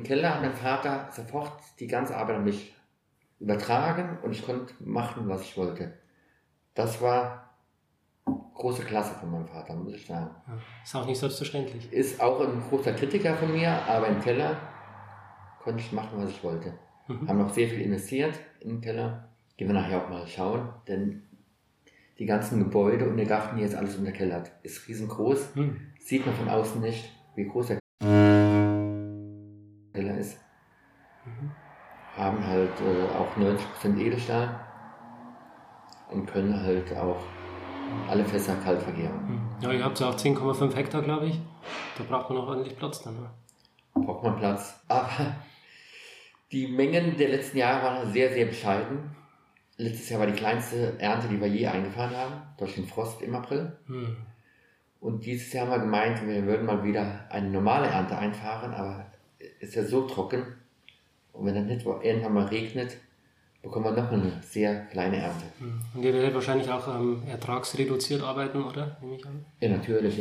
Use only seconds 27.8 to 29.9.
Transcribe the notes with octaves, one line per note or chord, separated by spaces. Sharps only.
G#2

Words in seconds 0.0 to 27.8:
Keller hat mein Vater sofort die ganze Arbeit an mich übertragen und ich konnte machen, was ich wollte. Das war große Klasse von meinem Vater, muss ich sagen. Ist auch nicht selbstverständlich. Ist auch ein großer Kritiker von mir, aber im Keller konnte ich machen, was ich wollte. Haben noch sehr viel investiert im Keller. Gehen wir nachher auch mal schauen, denn die ganzen Gebäude und der Garten hier ist alles unterkellert. Ist riesengroß. Hm. Sieht man von außen nicht, wie groß der